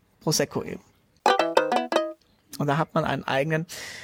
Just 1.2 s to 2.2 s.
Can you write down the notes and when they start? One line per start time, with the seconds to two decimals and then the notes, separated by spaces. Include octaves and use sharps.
1.26 G4 B4 G#5
1.39 E3 D#5 E5
1.57 D#3 B4 C5
1.72 B3 E4
1.92 E4 D#5